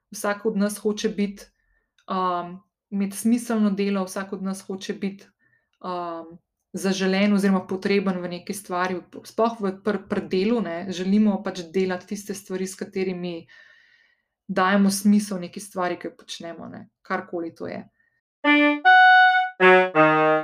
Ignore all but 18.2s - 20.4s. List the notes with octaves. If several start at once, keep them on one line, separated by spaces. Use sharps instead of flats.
D4
F#5
F#3
D#3